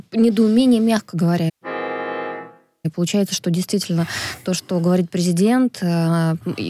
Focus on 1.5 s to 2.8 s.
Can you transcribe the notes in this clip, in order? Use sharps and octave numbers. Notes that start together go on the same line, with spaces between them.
B2 E3 F3 G#3 A#3 C4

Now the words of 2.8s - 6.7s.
И получается, что действительно то, что говорит президент, э,